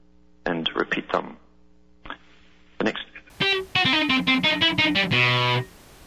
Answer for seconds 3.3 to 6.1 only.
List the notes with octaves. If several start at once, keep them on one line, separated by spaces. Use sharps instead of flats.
G4
F#4
C4
D#4
C4
C4
D#4
E4
D#4
G3
B2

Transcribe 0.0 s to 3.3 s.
and repeat them. The next